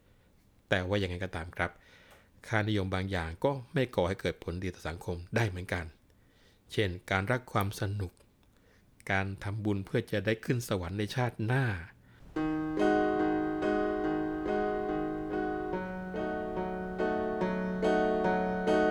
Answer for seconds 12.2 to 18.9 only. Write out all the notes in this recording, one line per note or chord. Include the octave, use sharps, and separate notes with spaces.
D#3
G#3 D#4 F#4
D#3
G#3 D#4 F#4
D#3
G#3 D#4 F#4
D#3
G#3 D#4 F#4
F#3
A3 D#4 F#4
F#3
A3 D#4 F#4
F#3
A3 D#4 F#4
F#3
A3 D#4 F#4